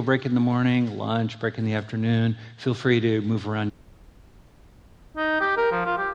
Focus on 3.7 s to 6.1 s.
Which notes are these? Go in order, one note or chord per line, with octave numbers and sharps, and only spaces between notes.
D#4
G4
A#4
F3
F4
G4